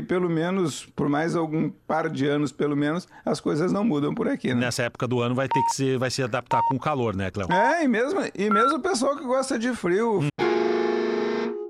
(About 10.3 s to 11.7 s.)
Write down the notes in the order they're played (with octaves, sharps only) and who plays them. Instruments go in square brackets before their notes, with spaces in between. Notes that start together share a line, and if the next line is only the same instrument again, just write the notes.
[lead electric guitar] A#3 A4 [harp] F4 F#4 G#5 [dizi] G#4